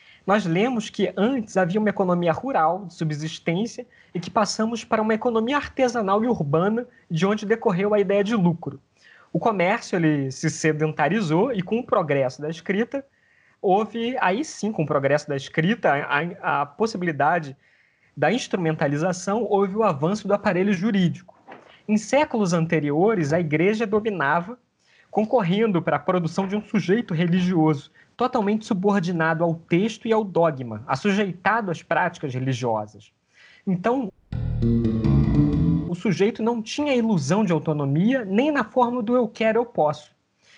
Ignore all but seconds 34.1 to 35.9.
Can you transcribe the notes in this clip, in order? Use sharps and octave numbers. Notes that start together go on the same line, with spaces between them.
D#1
A#2
A2
C#2
A1
D3
E2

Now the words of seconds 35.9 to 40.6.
o sujeito não tinha ilusão de autonomia nem na forma do eu quero, eu posso.